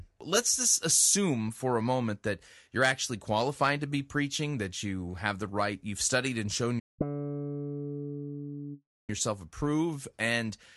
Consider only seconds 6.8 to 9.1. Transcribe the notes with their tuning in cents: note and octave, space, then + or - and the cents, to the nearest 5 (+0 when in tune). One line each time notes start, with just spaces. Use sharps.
D3 -35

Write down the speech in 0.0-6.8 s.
Let's just assume for a moment that you're actually qualified to be preaching, that you have the right, you've studied and shown